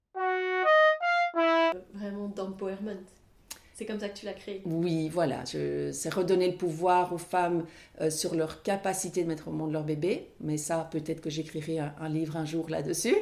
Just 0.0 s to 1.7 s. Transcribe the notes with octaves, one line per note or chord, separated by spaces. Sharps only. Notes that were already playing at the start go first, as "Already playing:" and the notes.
F#4
D#5
F5
E4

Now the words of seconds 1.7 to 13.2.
vraiment d'empowerment. C'est comme ça que tu l'as créé. Oui, voilà. C'est redonner le pouvoir aux femmes euh, sur leur capacité de mettre au monde leur bébé. Mais ça, peut-être que j'écrirai un, livre un jour là-dessus.